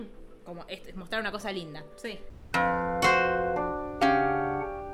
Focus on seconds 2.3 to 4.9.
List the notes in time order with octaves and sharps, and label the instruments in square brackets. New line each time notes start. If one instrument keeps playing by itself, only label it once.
[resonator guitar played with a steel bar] F2 [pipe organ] B4 F5
[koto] F#4 C5
[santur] D4
[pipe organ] C#3 D4 F#5 [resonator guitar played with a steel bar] C#4 F5 [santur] G4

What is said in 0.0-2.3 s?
Como es, mostrar una cosa linda. Sí.